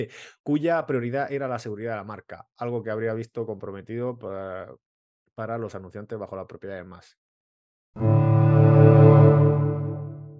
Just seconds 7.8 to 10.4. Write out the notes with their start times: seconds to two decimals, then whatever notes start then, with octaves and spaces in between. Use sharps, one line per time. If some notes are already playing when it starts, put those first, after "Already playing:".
7.98 A2 D3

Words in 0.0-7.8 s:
cuya prioridad era la seguridad de la marca, algo que habría visto comprometido para, los anunciantes bajo la propiedad de más.